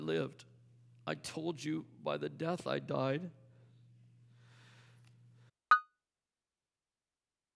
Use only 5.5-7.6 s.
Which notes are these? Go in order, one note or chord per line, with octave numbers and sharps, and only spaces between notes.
D#6 F#6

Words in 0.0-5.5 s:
lived. I told you by the death I died.